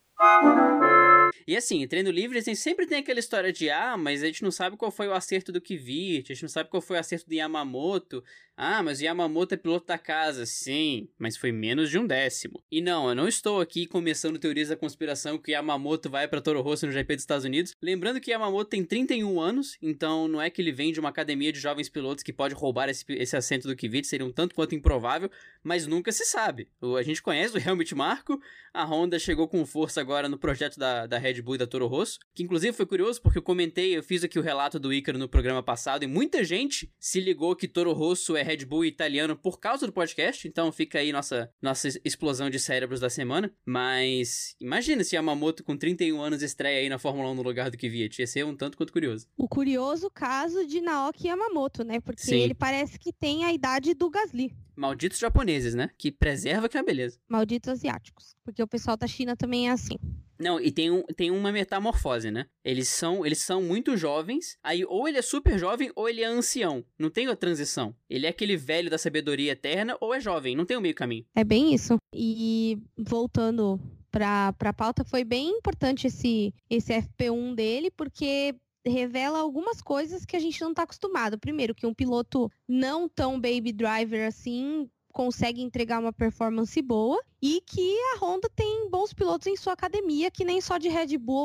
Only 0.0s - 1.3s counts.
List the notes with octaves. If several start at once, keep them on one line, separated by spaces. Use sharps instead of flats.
F4 E5 F#5 G#5 C6 D#6
B2 A#3 D4
E3 C4 D4 E4
F2 D3 F4 C#5 C6 E6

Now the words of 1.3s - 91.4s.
E assim, treino livre assim, sempre tem aquela história de, ah, mas a gente não sabe qual foi o acerto do Kvyat, a gente não sabe qual foi o acerto do Yamamoto. Ah, mas o Yamamoto é piloto da casa. Sim, mas foi menos de um décimo. E não, eu não estou aqui começando teorias da conspiração que Yamamoto vai para Toro Rosso no GP dos Estados Unidos. Lembrando que Yamamoto tem 31 anos, então não é que ele vem de uma academia de jovens pilotos que pode roubar esse esse assento do Kvyat seria um tanto quanto improvável, mas nunca se sabe. A gente conhece o Helmut Marko, a Honda chegou com força agora no projeto da, da Red Bull e da Toro Rosso, que inclusive foi curioso porque eu comentei, eu fiz aqui o relato do Ícaro no programa passado e muita gente se ligou que Toro Rosso é Red Bull italiano por causa do podcast, então fica aí nossa, nossa explosão de cérebros da semana, mas imagina se Yamamoto com 31 anos estreia aí na Fórmula 1 no lugar do Kvyat, ia ser um tanto quanto curioso. O curioso caso de Naoki Yamamoto, né, porque Sim. ele parece que tem a idade do Gasly. Malditos japoneses, né? Que preserva que é a beleza. Malditos asiáticos. Porque o pessoal da China também é assim. Não, e tem, um, tem uma metamorfose, né? Eles são, eles são muito jovens, aí ou ele é super jovem ou ele é ancião. Não tem a transição. Ele é aquele velho da sabedoria eterna ou é jovem, não tem o meio caminho. É bem isso. E voltando pra, pra pauta, foi bem importante esse, esse FP1 dele, porque revela algumas coisas que a gente não está acostumado. Primeiro, que um piloto não tão baby driver assim consegue entregar uma performance boa e que a Honda tem bons pilotos em sua academia, que nem só de Red Bull